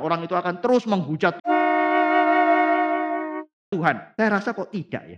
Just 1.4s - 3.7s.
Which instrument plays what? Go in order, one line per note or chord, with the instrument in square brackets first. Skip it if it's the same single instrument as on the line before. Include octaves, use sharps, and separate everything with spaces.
[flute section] D#4 F#4 D#5 [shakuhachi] F5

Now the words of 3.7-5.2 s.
Tuhan. Saya rasa kok tidak ya.